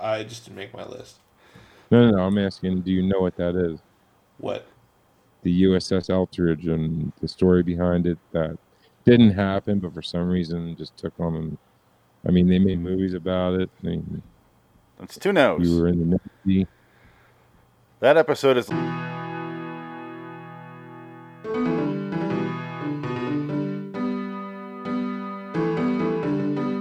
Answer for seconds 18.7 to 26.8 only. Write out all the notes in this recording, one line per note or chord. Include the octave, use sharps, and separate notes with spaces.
B2 E3
A3
B3
E3 A3
D3 G3
E3
G3
B2 E3
D3
B2
B2
D3
D3 G3
G3 B3
G3 B3
E3 A3
G3 B3
E3 A3
D3 G3
D3
G3 B3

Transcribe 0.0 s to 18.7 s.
I just didn't make my list. No, no, no. I'm asking, do you know what that is? What? The USS Eldridge and the story behind it that didn't happen, but for some reason just took on. And, I mean, they made movies about it. They, That's two no's. you were in the Navy. That episode is